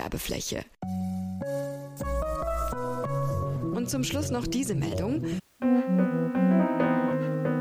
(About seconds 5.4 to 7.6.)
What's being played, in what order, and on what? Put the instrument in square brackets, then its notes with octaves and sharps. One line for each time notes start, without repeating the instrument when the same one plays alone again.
[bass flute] B3 [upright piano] C4
[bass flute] F#3
[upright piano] B3
[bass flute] E3
[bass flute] F#3 [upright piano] C4
[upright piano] E4
D#4
[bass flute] E3
[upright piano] B3
C4
[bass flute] E3
[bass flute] D#3 [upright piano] C4
[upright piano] B3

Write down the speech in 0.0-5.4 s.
Werbefläche. Und zum Schluss noch diese Meldung.